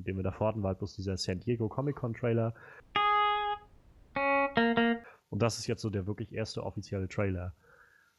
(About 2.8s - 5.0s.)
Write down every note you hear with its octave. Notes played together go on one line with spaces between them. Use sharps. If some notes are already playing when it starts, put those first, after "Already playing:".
G#4
C#4
A#3
A#3